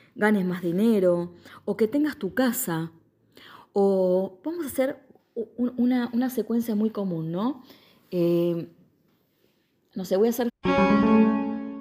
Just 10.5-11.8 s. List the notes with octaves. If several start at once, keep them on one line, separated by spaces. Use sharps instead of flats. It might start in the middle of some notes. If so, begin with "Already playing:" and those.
F#3 C#4
G3
G#3
A3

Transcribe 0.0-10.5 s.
ganes más dinero, o que tengas tu casa, o vamos a hacer una, secuencia muy común, ¿no? Eh, no sé, voy a ser